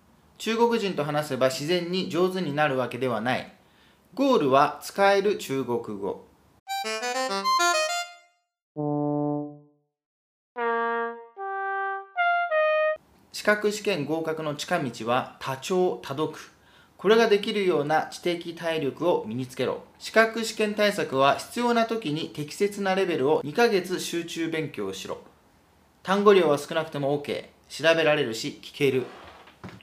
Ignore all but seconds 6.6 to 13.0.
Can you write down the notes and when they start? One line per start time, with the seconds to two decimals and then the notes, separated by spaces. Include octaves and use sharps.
6.69 G5
6.84 A3
7.02 B3
7.14 C4
7.29 G3
7.44 C6
7.59 F4
7.74 D#5
7.89 F5
8.77 D3
10.58 A#3
11.39 G4
12.17 F5
12.51 D#5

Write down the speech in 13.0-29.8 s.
資格試験合格の近道は多聴多読。これができるような知的体力を身につけろ資格試験対策は必要な時に適切なレベルを2ヶ月集中勉強しろ 単語量は少なくても OK 調べられるし聞ける